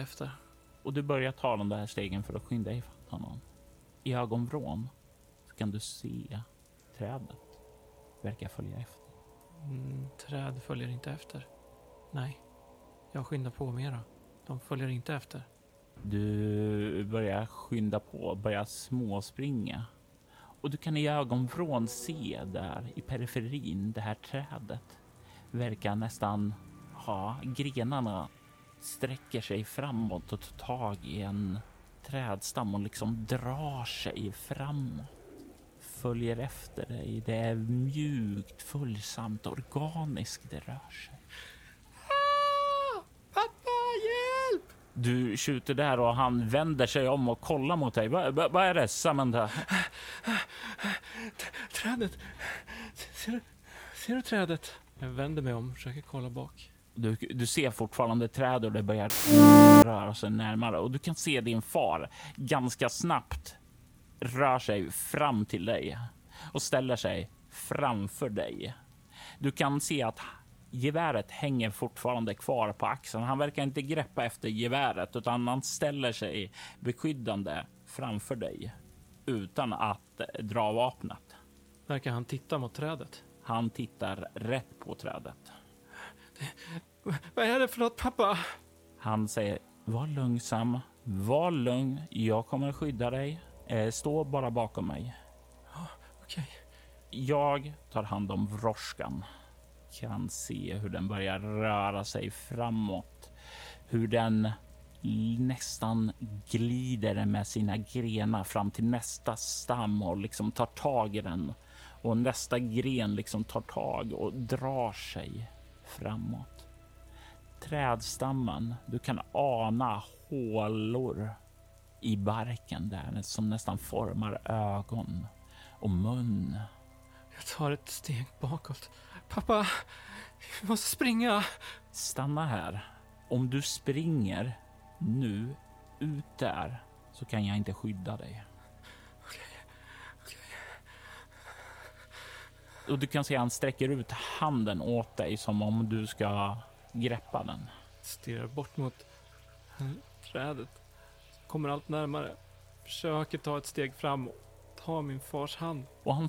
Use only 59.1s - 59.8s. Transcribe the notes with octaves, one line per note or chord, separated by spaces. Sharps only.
A2 F3 D4